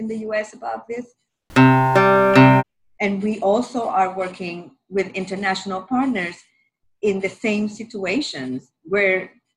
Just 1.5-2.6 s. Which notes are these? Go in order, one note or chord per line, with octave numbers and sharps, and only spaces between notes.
C3
G3
C3